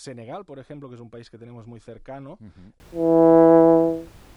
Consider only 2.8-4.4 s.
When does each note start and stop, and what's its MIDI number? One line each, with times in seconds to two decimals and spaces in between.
2.95 4.03 52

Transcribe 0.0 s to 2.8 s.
Senegal, por ejemplo, que es un país que tenemos muy cercano, uh -huh.